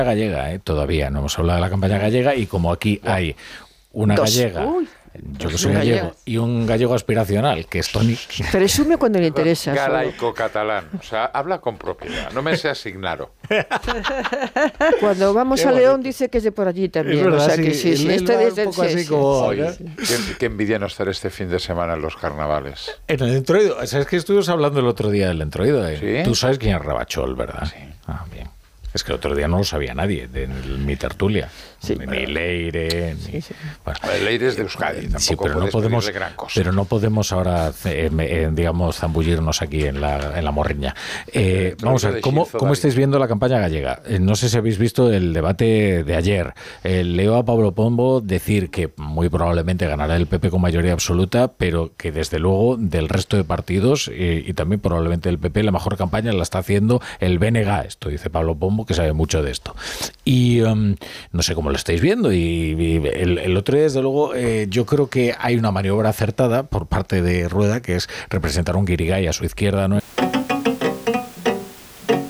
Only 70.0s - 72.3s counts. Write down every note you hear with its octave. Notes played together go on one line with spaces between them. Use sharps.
B2 F#3 C4 D4
C4 D4
B3 C#4
A#3 C4
C3 D#3 G3
A#3
B3
B2 G3 A#3
C#3 F#3 A#3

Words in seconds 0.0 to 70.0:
gallega, ¿eh? todavía no hemos hablado de la campaña gallega y como aquí hay una Dos. gallega, Uy. Yo que soy gallego, gallegas. y un gallego aspiracional, que es Tony. Presume cuando le interesa. Galaico-catalán. O sea, habla con propiedad. No me seas ignaro. Cuando vamos Qué a bonito. León dice que es de por allí también. Es verdad, o sea que sí, sí, este poco así sí, sí. como- Oye, qué, qué envidia no estar este fin de semana en los carnavales. En el entroido, ¿sabes que estuvimos hablando el otro día del entroido? eh? ¿Sí? Tú sabes quién es Rabachol, ¿verdad? Sí. Ah, bien. Es que el otro día no lo sabía nadie de mi tertulia. ni Leire, ni... Bueno, Leire es de Euskadi, tampoco sí, pero no podemos, gran cosa. pero no podemos ahora, eh, eh, digamos, zambullirnos aquí en la, en la morriña. Eh, vamos a ver, ¿cómo, estáis viendo la campaña gallega? Eh, no sé si habéis visto el debate de ayer. Eh, leo a Pablo Pombo decir que muy probablemente ganará el PP con mayoría absoluta, pero que desde luego del resto de partidos eh, y también probablemente el PP la mejor campaña la está haciendo el BNG. Esto dice Pablo Pombo, que sabe mucho de esto. Y um, no sé cómo lo estáis viendo. Y, y el, el otro día, desde luego, eh, yo creo que hay una maniobra acertada por parte de Rueda, que es representar un Guirigay a su izquierda, ¿no?